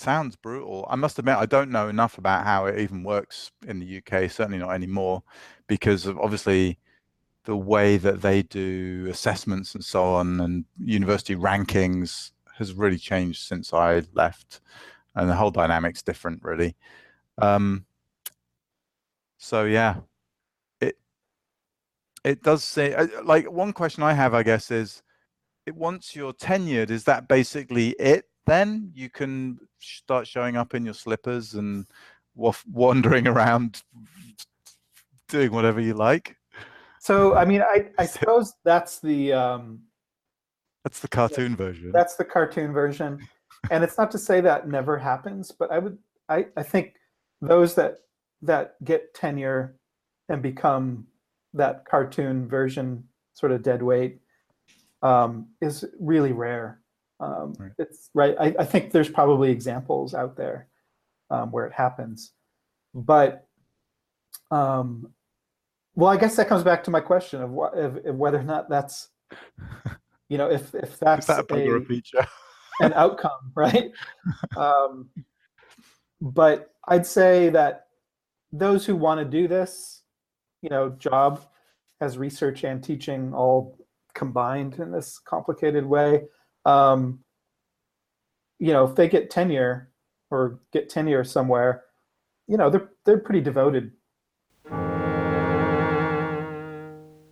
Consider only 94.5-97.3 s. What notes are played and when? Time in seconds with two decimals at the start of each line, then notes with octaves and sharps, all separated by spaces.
94.70 F2 G#2 D#3 E3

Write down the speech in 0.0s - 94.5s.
sounds brutal. I must admit, I don't know enough about how it even works in the UK. Certainly not anymore, because of obviously the way that they do assessments and so on, and university rankings has really changed since I left, and the whole dynamic's different, really. Um, so yeah, it it does say uh, like one question I have, I guess, is it once you're tenured, is that basically it? then you can start showing up in your slippers and wandering around doing whatever you like. So, I mean, I, I suppose that's the um, that's the cartoon version. That's the cartoon version, and it's not to say that never happens, but I would I, I think those that that get tenure and become that cartoon version sort of dead weight um, is really rare. Um, right. It's right. I, I, think there's probably examples out there um, where it happens, but um, well, I guess that comes back to my question of, what, of, of whether or not that's you know if if that's that a, a feature an outcome, right? um, but I'd say that those who want to do this, you know, job as research and teaching all combined in this complicated way um, you know, if they get tenure or get tenure somewhere, you know, they're they're pretty devoted